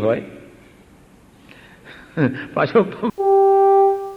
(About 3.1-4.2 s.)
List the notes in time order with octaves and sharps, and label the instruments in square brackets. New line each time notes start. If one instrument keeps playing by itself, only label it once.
[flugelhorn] G4